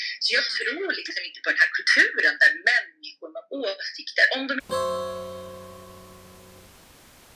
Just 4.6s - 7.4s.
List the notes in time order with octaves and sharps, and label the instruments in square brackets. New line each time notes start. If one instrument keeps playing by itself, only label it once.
[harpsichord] F#2 C5 C#5 E5